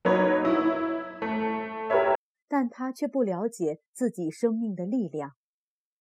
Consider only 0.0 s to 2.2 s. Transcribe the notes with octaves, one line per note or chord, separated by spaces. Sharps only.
F#3 A#3 D#4 F#4 B4 C#5
E4
A3
G4 A#4 B4 C#5 E5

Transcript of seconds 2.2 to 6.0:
但他却不了解自己生命的力量。